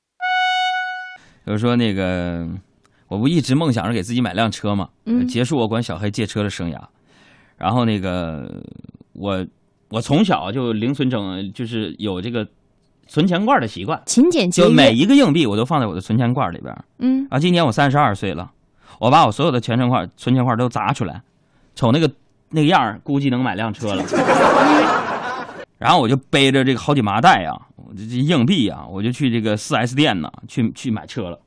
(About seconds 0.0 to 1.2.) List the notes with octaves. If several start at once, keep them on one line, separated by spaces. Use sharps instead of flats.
F#5